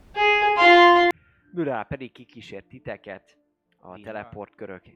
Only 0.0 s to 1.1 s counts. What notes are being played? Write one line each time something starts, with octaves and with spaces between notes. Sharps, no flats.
G#4
F4 C6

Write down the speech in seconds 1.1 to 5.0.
Bürál pedig kikísért titeket a teleportkörök